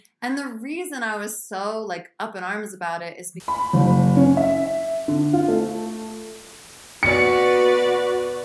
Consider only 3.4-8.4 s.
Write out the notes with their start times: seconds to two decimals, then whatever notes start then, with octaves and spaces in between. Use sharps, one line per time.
3.48 B5
3.73 F#1
4.17 C#4
4.37 E5
5.08 D3
5.33 F4
5.48 A3
7.03 B2 F#4 B4 D5 C#7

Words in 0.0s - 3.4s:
And the reason I was so like up in arms about it Mm-hmm.